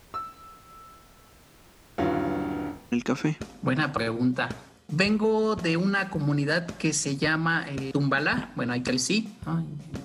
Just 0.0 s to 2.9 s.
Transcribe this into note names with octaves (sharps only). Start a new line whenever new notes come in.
E6
D#1 G2 D3 E3 F#3 F4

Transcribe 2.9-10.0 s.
el café. Buena pregunta. Vengo de una comunidad que se llama eh, Tumbalá, bueno, ahí crecí, ¿no?